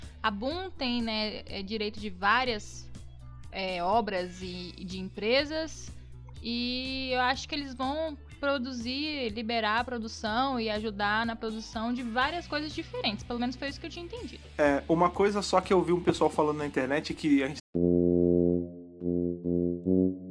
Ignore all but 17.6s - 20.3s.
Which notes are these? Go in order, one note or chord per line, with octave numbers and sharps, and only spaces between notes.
F2
F2
F2
F#2